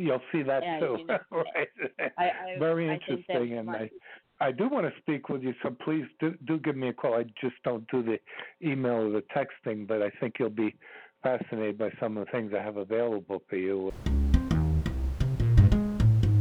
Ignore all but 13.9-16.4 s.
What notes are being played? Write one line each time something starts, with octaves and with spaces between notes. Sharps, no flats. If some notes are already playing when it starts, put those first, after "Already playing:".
C#2
C4
D#2
C2
C3
A#2
G2
G#3
A2
G#2